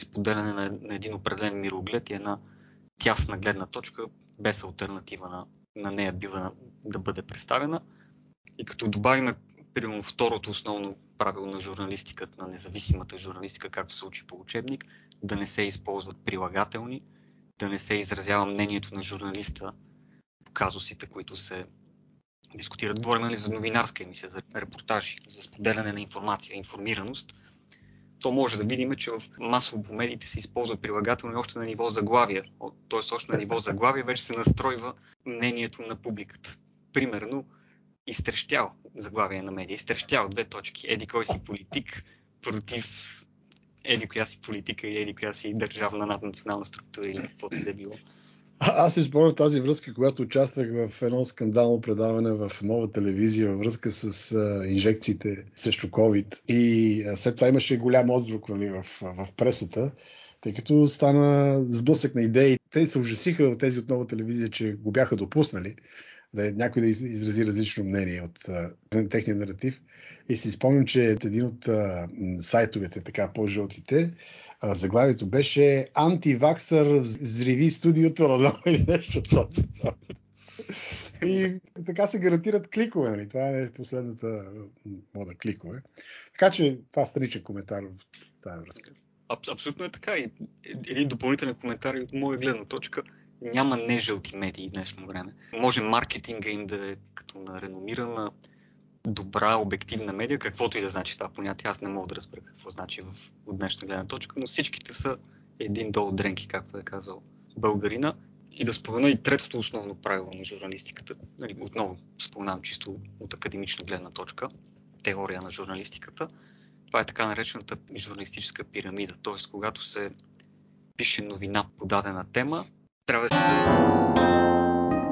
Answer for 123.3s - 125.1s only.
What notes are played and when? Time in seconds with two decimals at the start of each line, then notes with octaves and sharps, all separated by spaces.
123.31 F3 C4 D4 C#5
123.49 F4 G#4 C#5
123.66 G2 C#3 E3 A#3 B3
124.16 F2 C4 D#4
124.91 C#4 D#4 D#5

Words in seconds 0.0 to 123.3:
споделяне на, на един определен мироглед и една тясна гледна точка, без альтернатива на, на нея бива да бъде представена. И като добавим примерно второто основно правило на журналистиката, на независимата журналистика, както се учи по учебник, да не се използват прилагателни, да не се изразява мнението на журналиста по казусите, които се дискутират. Говорим ли нали, за новинарска емисия, за репортажи, за споделяне на информация, информираност. То може да видим, че в масово по медиите се използват прилагателни още на ниво заглавия. Т.е. още на ниво заглавия вече се настройва мнението на публиката. Примерно, изтрещял заглавие на медия, изтрещял две точки, еди кой си политик против еди коя си политика и еди коя си държавна наднационална структура или каквото да било. Аз си спомням тази връзка, когато участвах в едно скандално предаване в нова телевизия във връзка с а, инжекциите срещу COVID. И а, след това имаше голям отзвук нали, в, в пресата, тъй като стана сблъсък на идеи. Те се ужасиха от тези от нова телевизия, че го бяха допуснали да е някой да изрази различно мнение от а, техния наратив. И си спомням, че един от а, сайтовете, така по-жълтите, а, заглавието беше Антиваксър взриви студиото на или нещо от този И така се гарантират кликове, нали? Това е последната мода кликове. Така че това страничен коментар в тази връзка. Аб, абсолютно е така. И един допълнителен коментар от моя гледна точка. Няма нежълти медии в днешно време. Може маркетинга им да е като на реномирана, добра, обективна медия, каквото и да значи това понятие. Аз не мога да разбера какво значи в, от днешна гледна точка, но всичките са един долу дренки, както е казал българина. И да спомена и третото основно правило на журналистиката. Нали, отново споменавам чисто от академична гледна точка, теория на журналистиката. Това е така наречената журналистическа пирамида. Тоест, когато се пише новина по дадена тема, да